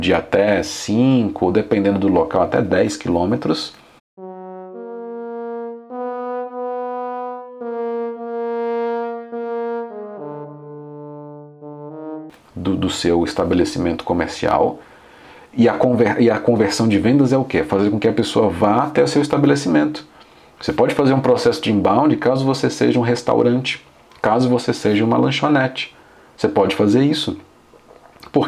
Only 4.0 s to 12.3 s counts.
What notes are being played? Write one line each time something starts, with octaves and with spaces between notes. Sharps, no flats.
F#3
A#3
B3
B3
A#3
A#3
A#3
G#3
D3
D3
D3
D#3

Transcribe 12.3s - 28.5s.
do, do seu estabelecimento comercial. E a, conver e a conversão de vendas é o quê? Fazer com que a pessoa vá até o seu estabelecimento. Você pode fazer um processo de inbound caso você seja um restaurante, caso você seja uma lanchonete. Você pode fazer isso. Por